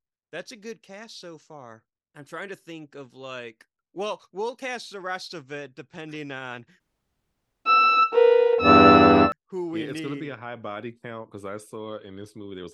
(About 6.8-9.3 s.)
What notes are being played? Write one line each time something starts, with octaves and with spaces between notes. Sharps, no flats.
E6
A#4 B4
E2 G2 D5 E6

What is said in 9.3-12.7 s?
who we yeah, it's need. going to be a high body count because I saw in this movie there was